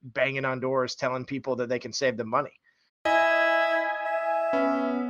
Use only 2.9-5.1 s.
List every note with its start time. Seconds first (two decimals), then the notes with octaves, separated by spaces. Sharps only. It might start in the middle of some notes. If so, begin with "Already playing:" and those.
3.05 E4 D#5 G#5
4.06 E5
4.53 B3 C#4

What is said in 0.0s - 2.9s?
banging on doors telling people that they can save them money